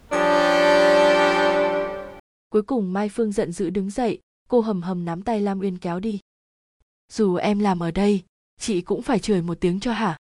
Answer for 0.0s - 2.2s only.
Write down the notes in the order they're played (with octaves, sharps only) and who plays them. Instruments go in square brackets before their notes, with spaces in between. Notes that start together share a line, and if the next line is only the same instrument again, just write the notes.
[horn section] F3 G3 C#4 D4 G4 A4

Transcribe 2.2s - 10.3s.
Cuối cùng mai phương giận dữ đứng dậy, cô hầm hầm nắm tay lam uyên kéo đi. Dù em làm ở đây, chị cũng phải chửi một tiếng cho hả,